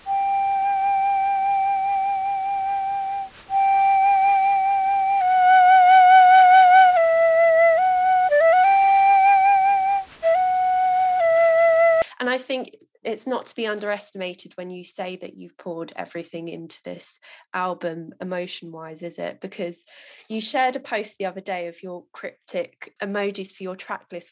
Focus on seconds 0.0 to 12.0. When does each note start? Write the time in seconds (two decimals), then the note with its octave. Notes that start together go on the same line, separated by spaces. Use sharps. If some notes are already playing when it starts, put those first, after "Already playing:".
0.07 G5
3.50 G5
5.21 F#5
6.92 F#5
6.97 E5
7.78 F#5
8.30 D5
8.41 E5
8.53 F#5
8.64 G5
10.23 E5
10.35 F#5
11.20 E5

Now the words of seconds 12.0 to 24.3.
And i think it's not to be underestimated when you say that you've poured everything into this album emotion wise is it? Because you shared a post the other day of your cryptic emojis for your track list